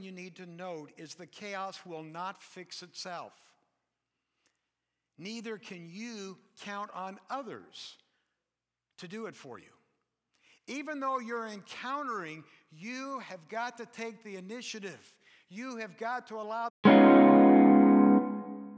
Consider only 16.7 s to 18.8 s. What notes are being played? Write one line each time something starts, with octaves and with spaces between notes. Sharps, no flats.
G#3 B3 C#4 D#4 F4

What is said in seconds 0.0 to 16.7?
you need to note is the chaos will not fix itself. Neither can you count on others to do it for you. Even though you're encountering, you have got to take the initiative. You have got to allow